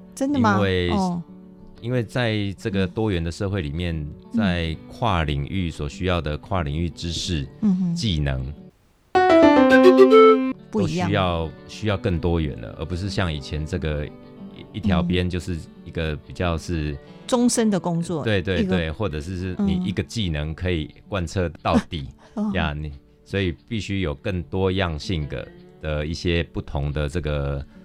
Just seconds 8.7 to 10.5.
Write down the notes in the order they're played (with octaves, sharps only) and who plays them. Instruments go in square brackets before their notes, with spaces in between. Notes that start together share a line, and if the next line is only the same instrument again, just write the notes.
[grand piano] F#4
E4
D4
C4
[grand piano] C4 [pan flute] C5
[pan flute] F#4
G4
A4